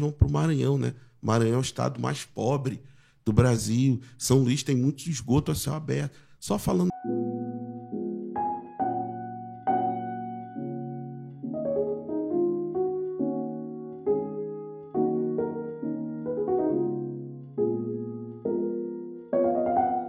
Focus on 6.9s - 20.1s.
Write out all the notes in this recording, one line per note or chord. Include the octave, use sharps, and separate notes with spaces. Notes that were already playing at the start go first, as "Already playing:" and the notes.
Already playing: F#5
A#2 G#3 B3
F3 G#3 B3
G#5
A#2 F#3 C#4 F#5
A#2 F#3 A#3 C#4 F#5
C#3 F3 A#3 C#4
D#3 A#3 C#4
D#5
C#5
G#4
G#4
D#4
D#3 G#3 C#4 F4
F#4
D#3 A#3 C#4
D#3 G#3 C#4 G#4
D#3 F#3 A#3 C#4 F#4
A#4
D#3 A#3 C#4
B4
G#4
F#4
D#4
C#3 G#3 B3 F4
A#2 G#3 B3 G#4
F3 G#3 B3 A#4
F3 B3 C#5
F5
D#5
F5
F#5